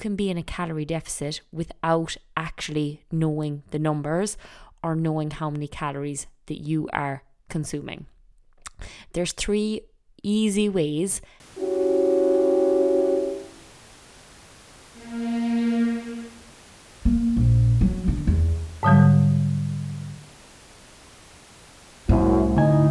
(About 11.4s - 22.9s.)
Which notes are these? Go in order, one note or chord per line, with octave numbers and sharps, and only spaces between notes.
C#4 E4 F#4 G4
A#3
A#3
A#1
F#3
D3
E2
G#2 D3 F#3 G3
C2 F#2 A2 E4
D2 D#4 E4 G#5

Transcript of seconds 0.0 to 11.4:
can be in a calorie deficit without actually knowing the numbers or knowing how many calories that you are consuming. There's three easy ways